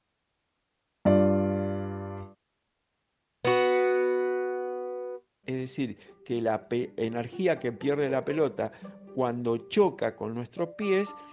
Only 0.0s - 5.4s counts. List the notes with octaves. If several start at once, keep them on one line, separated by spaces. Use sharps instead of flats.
G2 F4 D5
B3 F#4